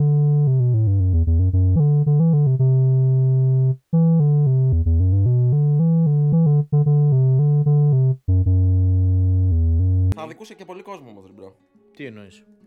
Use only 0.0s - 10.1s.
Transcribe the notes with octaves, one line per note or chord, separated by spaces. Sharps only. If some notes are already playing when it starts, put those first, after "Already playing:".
Already playing: D3
C3
B2
A2
G2
F#2
E2
E2
F#2
F#2
E3
D3
D3
E3
D3
C3
C3
E3
D3
C3
E2
E2
F#2
G2
B2
D3
E3
D3
E3
D3
D3
D3
C3
D3
D3
C3
F#2
F#2
E2
F#2